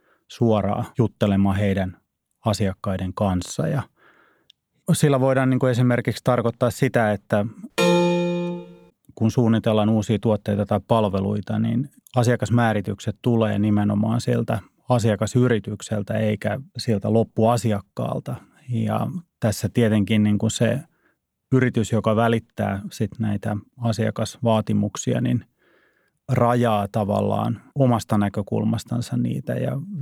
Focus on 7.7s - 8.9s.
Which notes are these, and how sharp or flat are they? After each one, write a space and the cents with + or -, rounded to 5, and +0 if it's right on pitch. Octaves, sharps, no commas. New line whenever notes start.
F3 +0 A#4 -30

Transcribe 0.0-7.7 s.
suoraan juttelemaan heidän asiakkaiden kanssa ja sillä voidaan niin kuin esimerkiksi tarkoittaa sitä, että